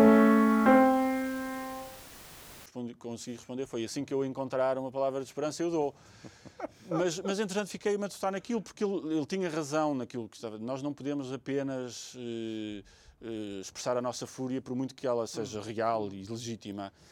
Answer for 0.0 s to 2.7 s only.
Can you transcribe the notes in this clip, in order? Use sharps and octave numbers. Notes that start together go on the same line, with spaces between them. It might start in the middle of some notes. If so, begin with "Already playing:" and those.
Already playing: A3 C#4
C4